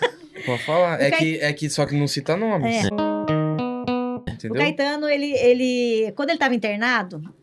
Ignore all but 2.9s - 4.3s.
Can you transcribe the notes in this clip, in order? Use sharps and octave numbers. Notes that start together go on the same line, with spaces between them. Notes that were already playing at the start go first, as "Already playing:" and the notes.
Already playing: G#3 C#5
D#4
D#3 D#5
B3
B3